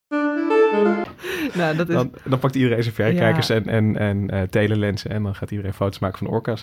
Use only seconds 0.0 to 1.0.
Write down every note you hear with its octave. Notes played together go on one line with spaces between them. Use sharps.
D4
E4
A4
G#3
F4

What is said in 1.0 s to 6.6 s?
nou, dat is, Dan, dan pakt iedereen zijn verrekijkers Ja. en, en, en eh, telelensen en dan gaat iedereen foto's maken van orka's.